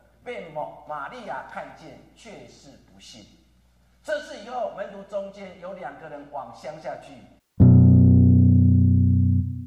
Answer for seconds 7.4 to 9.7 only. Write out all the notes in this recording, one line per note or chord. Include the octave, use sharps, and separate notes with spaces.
F#2 B2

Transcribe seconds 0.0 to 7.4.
被玛玛利亚看见，却是不信。这次以后，门徒中间有两个人往乡下去，